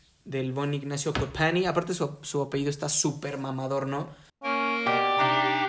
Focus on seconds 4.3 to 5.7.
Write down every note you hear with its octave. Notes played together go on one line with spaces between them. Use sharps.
A#3 C#4 A#4
B2 G4 D5
C3 D4 D#4 A#5